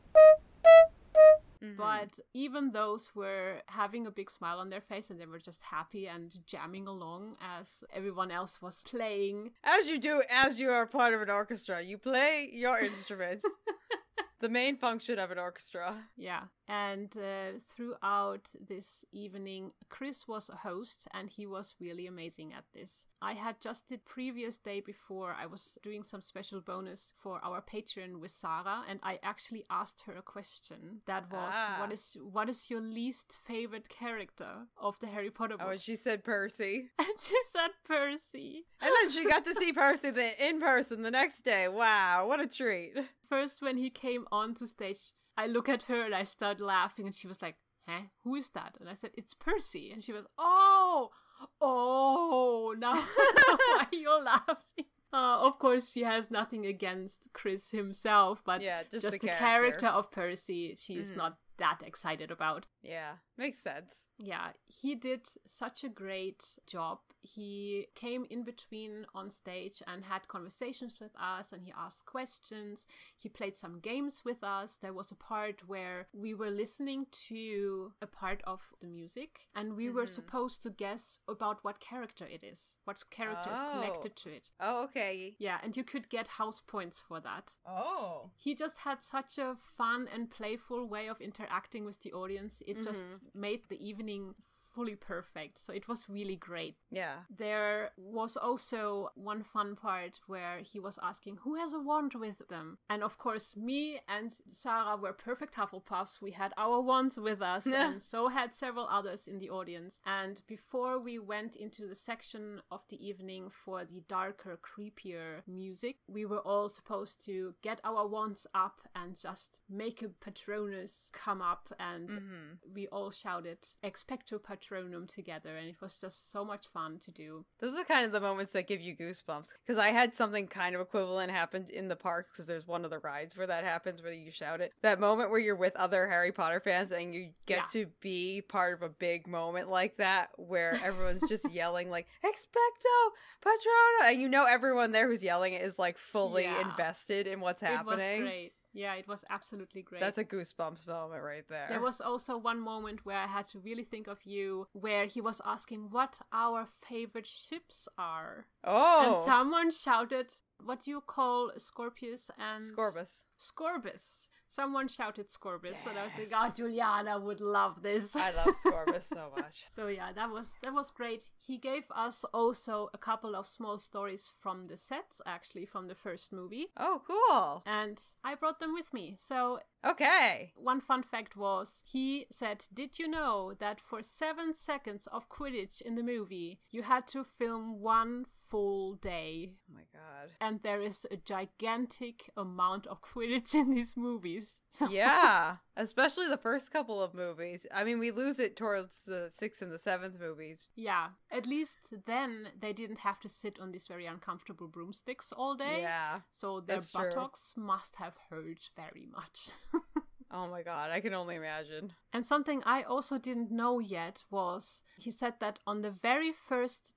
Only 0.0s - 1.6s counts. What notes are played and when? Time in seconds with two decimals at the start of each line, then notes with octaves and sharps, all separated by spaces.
0.16 D#5
0.66 E5
1.16 D#5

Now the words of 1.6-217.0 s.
Mm-hmm. But even those were having a big smile on their face and they were just happy and jamming along as everyone else was playing. As you do, as you are part of an orchestra, you play your instrument. the main function of an orchestra. Yeah. And uh, throughout this evening, Chris was a host and he was really amazing at this. I had just the previous day before, I was doing some special bonus for our patron with Sarah, and I actually asked her a question that was, ah. "What is what is your least favorite character of the Harry Potter books?" Oh, and she said Percy. And she said Percy. And then she got to see Percy the, in person the next day. Wow, what a treat. First, when he came onto stage, I look at her and I start laughing, and she was like, huh? Who is that? And I said, it's Percy. And she was, oh, oh, now why you're laughing? Uh, of course, she has nothing against Chris himself, but yeah, just, just the, the character. character. of Percy, she's mm. not that excited about. Yeah, makes sense. Yeah, he did such a great job. He came in between on stage and had conversations with us and he asked questions. He played some games with us. There was a part where we were listening to a part of the music and we mm-hmm. were supposed to guess about what character it is, what character oh. is connected to it. Oh, okay. Yeah, and you could get house points for that. Oh. He just had such a fun and playful way of interacting with the audience. It mm-hmm. just made the evening fully perfect. So it was really great. Yeah. There was also one fun part where he was asking who has a wand with them. And of course, me and Sarah were perfect Hufflepuffs. We had our wands with us, and so had several others in the audience. And before we went into the section of the evening for the darker, creepier music, we were all supposed to get our wands up and just make a Patronus come up. And mm-hmm. we all shouted, Expecto Patronum together, and it was just so much fun to do. Those are kind of the moments that give you goosebumps. Because I had something kind of equivalent happen in the park, because there's one of the rides where that happens, where you shout it. That moment where you're with other Harry Potter fans and you get yeah. to be part of a big moment like that, where everyone's just yelling, like, Expecto Patronum! And you know everyone there who's yelling it is like fully yeah. invested in what's happening. It was great. Yeah, it was absolutely great. That's a goosebumps moment right there. There was also one moment where I had to really think of you, where he was asking what our favorite ships are. Oh! And someone shouted, what do you call Scorpius and Scorbus? Scorbus. Someone shouted Scorbus, yes. and I was like, "Oh, Juliana would love this." I love Scorbus so much. so yeah, that was that was great. He gave us also a couple of small stories from the sets, actually from the first movie. Oh, cool! And I brought them with me. So Okay. One fun fact was he said, Did you know that for seven seconds of Quidditch in the movie, you had to film one full day? Oh my god. And there is a gigantic amount of Quidditch in these movies. So yeah, especially the first couple of movies. I mean, we lose it towards the sixth and the seventh movies. Yeah, at least then they didn't have to sit on these very uncomfortable broomsticks all day. Yeah. So their buttocks true. must have hurt very much. Oh my god, I can only imagine. And something I also didn't know yet was he said that on the very first